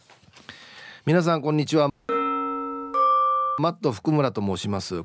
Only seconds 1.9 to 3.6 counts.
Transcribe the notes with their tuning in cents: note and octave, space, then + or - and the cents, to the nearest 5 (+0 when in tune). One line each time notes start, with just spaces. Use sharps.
C#4 +0 A#4 +0 E6 +0
C5 +15 D6 +0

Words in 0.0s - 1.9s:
皆さんこんにちは。